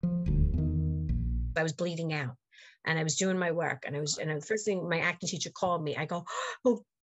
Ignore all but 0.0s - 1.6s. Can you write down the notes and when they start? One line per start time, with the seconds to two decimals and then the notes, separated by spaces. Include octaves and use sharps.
0.03 F3
0.26 D#1 D2
0.54 E2 D#3
1.09 A#1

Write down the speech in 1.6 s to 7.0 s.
I was bleeding out and I was doing my work. And I was, and the first thing my acting teacher called me, I go, Oh,